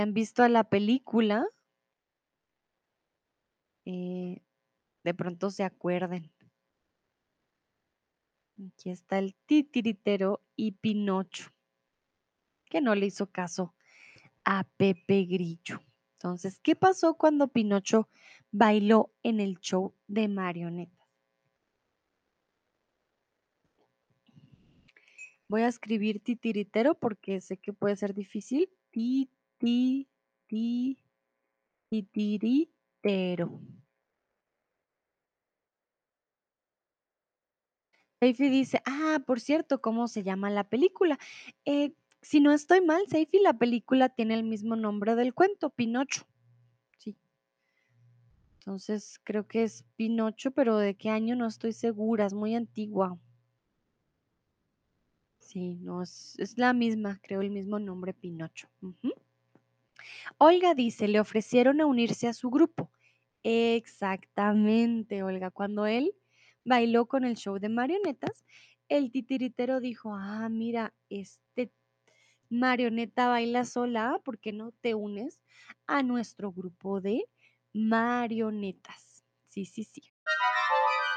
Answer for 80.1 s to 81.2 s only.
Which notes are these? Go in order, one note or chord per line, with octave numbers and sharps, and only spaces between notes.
D#5 F6 G6 A#6
F#5 B5 D#6 F6
C6 D6 E6 A6 A#6
C5 D5 A5
B5 D#6 D7
F#6 G6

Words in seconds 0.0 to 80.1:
han visto a la película? Eh, de pronto se acuerden. Aquí está el titiritero y Pinocho, que no le hizo caso a Pepe Grillo. Entonces, ¿qué pasó cuando Pinocho bailó en el show de marionetas? Voy a escribir titiritero porque sé que puede ser difícil. Ti, ti, ti, titiritero. Seifi dice, ah, por cierto, ¿cómo se llama la película? Eh, si no estoy mal, Seifi, la película tiene el mismo nombre del cuento, Pinocho. Sí. Entonces creo que es Pinocho, pero de qué año no estoy segura, es muy antigua. Sí, no, es, la misma, creo el mismo nombre, Pinocho. Olga dice, le ofrecieron a unirse a su grupo. Exactamente, Olga. Cuando él bailó con el show de marionetas, el titiritero dijo, ah, mira, este marioneta baila sola, ¿por qué no te unes a nuestro grupo de marionetas? Sí, sí, sí,